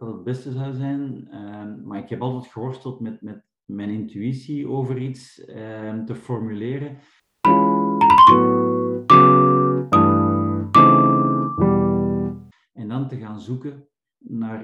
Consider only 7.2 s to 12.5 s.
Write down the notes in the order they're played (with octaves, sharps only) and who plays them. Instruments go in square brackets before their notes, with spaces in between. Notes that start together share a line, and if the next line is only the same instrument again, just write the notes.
[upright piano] E3 G#3 C#4 F4 [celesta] B5
[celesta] A#5
B5
C6
[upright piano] A2 F#3 B3 [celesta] C#6
[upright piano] C#3 F#3 B3 [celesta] D6
[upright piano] G2 E3 A3 [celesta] D#6
[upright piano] C#3 E3 A3 C4 D#4 [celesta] D6
[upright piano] E2 B2 G3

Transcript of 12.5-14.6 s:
en dan te gaan zoeken naar